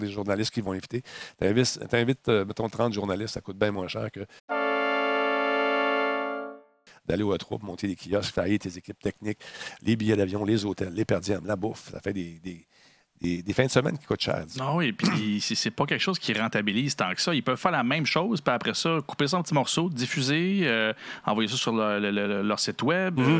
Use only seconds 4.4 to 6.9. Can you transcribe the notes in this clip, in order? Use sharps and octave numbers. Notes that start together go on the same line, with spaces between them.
A3 C#4 A4 D5 F5